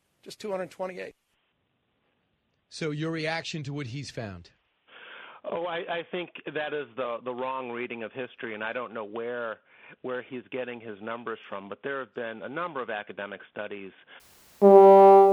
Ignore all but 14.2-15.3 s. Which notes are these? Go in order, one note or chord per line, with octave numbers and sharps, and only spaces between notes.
G3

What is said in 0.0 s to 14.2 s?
just 228. So, your reaction to what he's found? Oh, I, I think that is the the wrong reading of history, and I don't know where where he's getting his numbers from. But there have been a number of academic studies